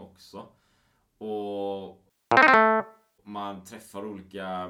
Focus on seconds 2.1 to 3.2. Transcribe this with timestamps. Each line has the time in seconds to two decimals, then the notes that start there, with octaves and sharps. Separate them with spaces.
2.31 A#2
2.37 C4
2.43 D#4
2.48 C4
2.54 A3